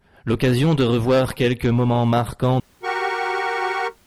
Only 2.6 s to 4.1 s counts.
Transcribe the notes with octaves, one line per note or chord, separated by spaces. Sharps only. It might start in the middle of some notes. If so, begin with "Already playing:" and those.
F#4 G4 A#4 C#6